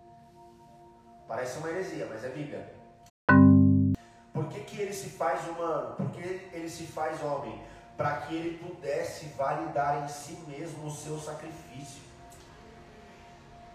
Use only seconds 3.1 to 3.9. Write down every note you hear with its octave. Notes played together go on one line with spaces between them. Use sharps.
G2 D3 G3 C4